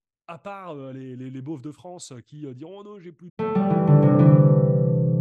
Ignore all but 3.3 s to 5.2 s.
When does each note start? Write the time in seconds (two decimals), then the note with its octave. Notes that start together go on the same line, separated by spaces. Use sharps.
3.39 A3
3.55 G3
3.70 E3
3.87 D3
4.02 C3
4.19 E3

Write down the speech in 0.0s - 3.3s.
à part euh, les, les, beaufs de France qui euh, diront oh non, j'ai plus